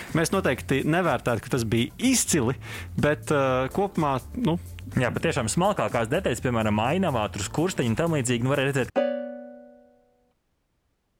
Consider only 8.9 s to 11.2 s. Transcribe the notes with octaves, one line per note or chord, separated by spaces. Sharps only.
B3 C#5 D5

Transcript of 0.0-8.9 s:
Mēs noteikti nevērtētu, ka tas bija izcili, bet uh, kopumā. Nu, Jā, bet tiešām smalkākās detaļas, piemēram, ainavā, tur skursteņi un tam līdzīgi, nu, var redzēt,